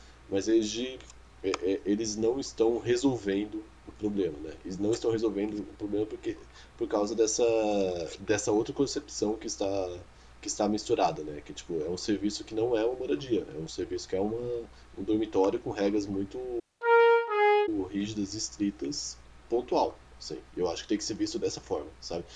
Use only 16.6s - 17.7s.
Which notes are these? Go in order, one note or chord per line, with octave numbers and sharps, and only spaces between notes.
A#4
G#4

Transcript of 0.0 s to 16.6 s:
mas eles, de, é, é, eles não estão resolvendo o problema, né? Eles não estão resolvendo o problema porque, por causa dessa, dessa outra concepção que está que está misturada, né? Que tipo é um serviço que não é uma moradia, é um serviço que é uma, um dormitório com regras muito